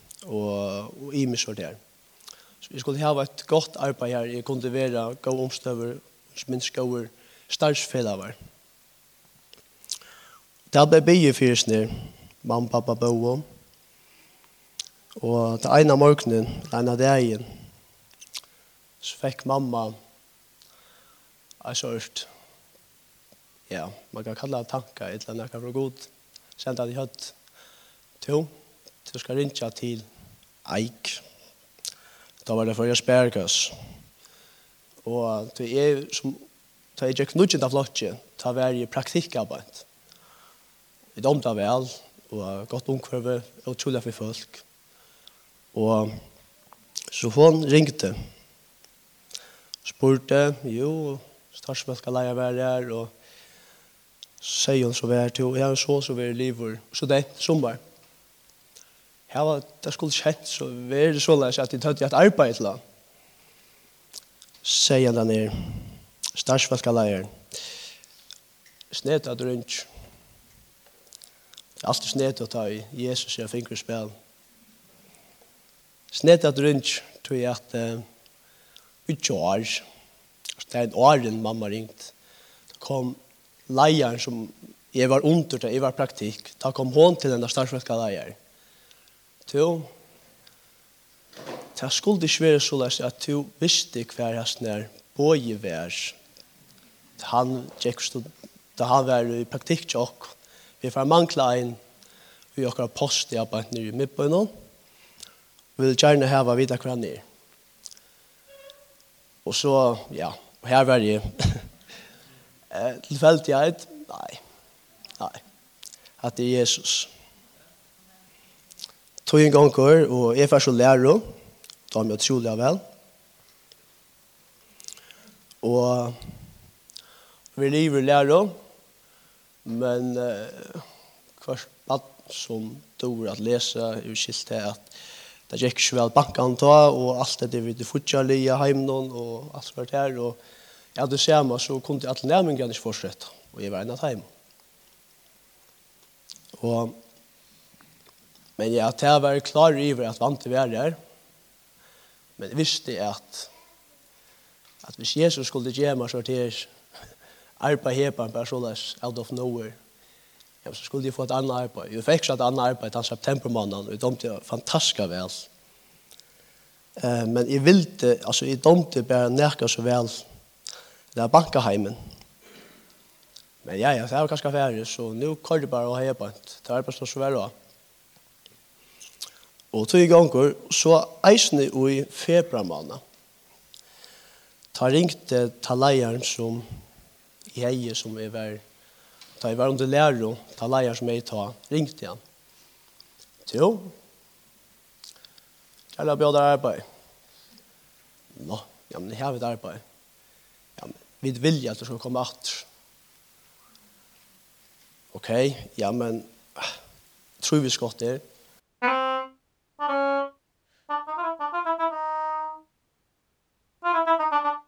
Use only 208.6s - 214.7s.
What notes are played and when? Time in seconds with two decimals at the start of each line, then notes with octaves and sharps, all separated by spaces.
208.83 B3
208.87 C4
209.80 D4
209.89 C#4
210.90 D4
211.07 D#4
211.18 F4
211.23 E4
211.40 D4
211.53 F4
211.66 E4
211.79 E4
211.91 D#4
213.84 F4
213.94 E4
214.06 E4
214.19 D#4
214.32 D4
214.44 D4